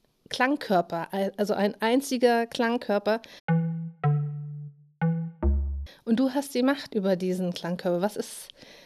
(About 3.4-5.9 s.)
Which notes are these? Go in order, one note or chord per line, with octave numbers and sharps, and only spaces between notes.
E3
D3
E3
C#2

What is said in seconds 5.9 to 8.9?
und du hast die Macht über diesen Klangkörper. Was ist